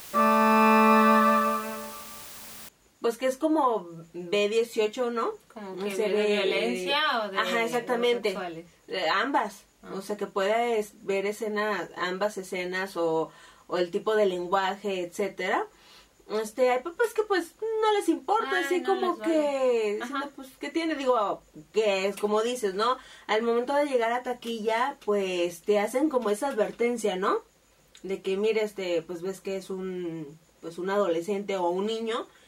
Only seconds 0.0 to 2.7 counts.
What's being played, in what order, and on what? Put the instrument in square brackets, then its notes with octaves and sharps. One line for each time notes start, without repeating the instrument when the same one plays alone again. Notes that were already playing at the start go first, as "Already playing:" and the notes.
[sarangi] A3 [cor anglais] D5